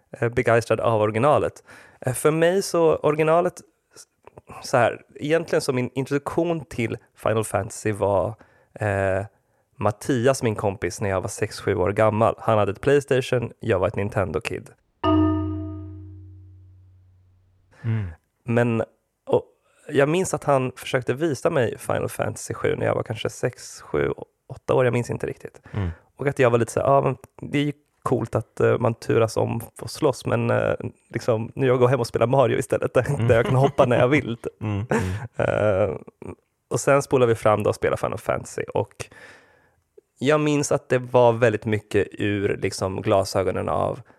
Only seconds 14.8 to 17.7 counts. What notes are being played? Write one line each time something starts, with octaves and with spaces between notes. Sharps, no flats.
F#2 D#4 E5